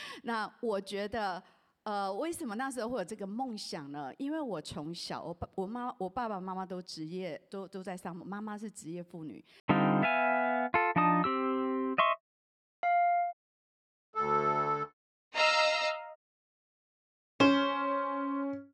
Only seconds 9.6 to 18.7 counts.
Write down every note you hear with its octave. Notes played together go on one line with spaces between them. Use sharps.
D3 G3 C4 D#4 F4
B3 E5 F5 G#5
F4 A4
F3 D4 D#4 A5 D#6
C4 G4 E6
D#5 E5 C6 C#6
F5
D2 A4
D#5 F5 A#5 E6
C#4 C5